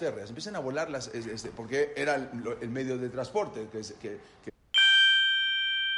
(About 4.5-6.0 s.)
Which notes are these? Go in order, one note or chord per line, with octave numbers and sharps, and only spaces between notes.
G6 D7 G7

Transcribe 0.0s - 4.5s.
férreas, empiezan a volar las, este, porque era el, medio de transporte que, que, que,